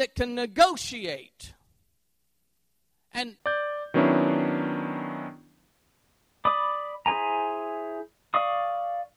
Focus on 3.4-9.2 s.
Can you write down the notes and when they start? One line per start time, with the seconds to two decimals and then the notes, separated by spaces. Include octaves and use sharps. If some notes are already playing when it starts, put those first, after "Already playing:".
3.46 D5 G6
3.94 D#3 F#3 B3 C#4 D4 E4
6.45 D5 B5 D6 D#6
7.06 E4 G#4 C5 G#5 A#5
8.34 D5 F5 C#6 D#6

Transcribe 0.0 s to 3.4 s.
that can negotiate. And